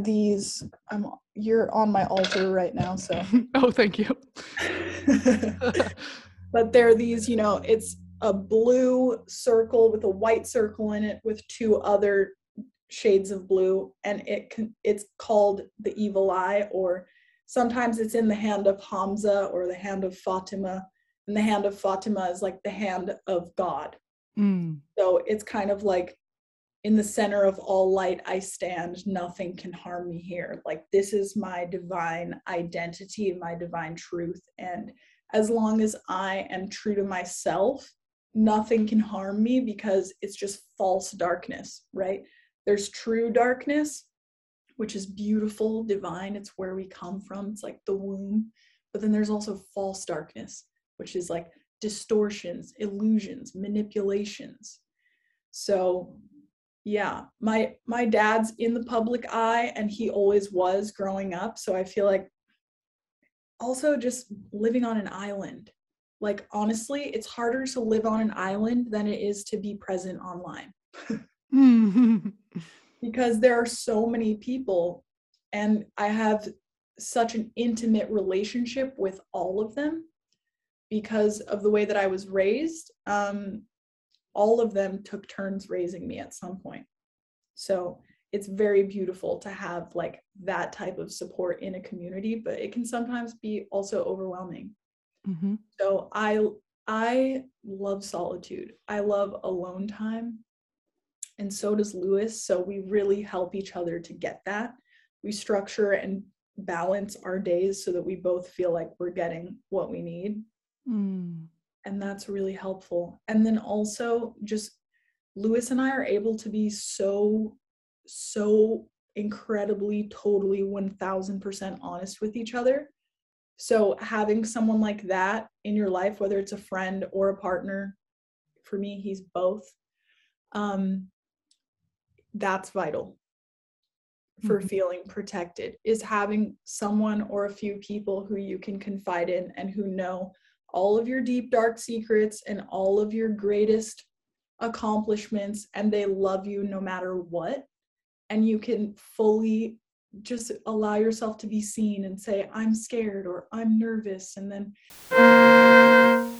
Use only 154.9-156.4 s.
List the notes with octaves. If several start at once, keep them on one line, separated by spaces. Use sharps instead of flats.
A#3 C5